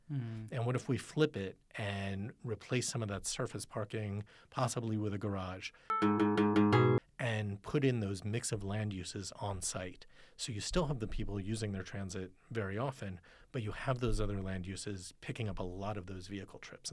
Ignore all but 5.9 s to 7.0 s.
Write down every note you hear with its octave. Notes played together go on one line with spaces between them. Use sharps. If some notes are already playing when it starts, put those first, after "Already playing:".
Already playing: A4
G#2
G#2
G#2
G#2
B2 G#4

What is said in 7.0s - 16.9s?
and put in those mix of land uses on site? So you still have the people using their transit very often, but you have those other land uses picking up a lot of those vehicle trips